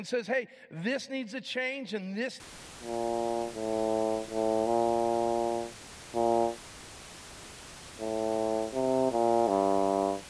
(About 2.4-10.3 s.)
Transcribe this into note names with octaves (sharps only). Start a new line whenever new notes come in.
A#2
A2
A2
A#2
A#2
A2
C3
A#2
G2